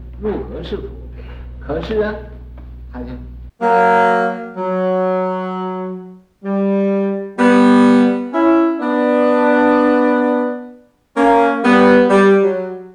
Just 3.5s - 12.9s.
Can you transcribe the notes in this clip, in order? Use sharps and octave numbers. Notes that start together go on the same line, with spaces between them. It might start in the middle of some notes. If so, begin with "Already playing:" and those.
F#3 A#3
F#3
G3
G3 B3
C#4 E4
B3 D4
A#3 C#4
G3 B3
G3
F#3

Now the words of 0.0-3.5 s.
如何是佛。可是啊，他就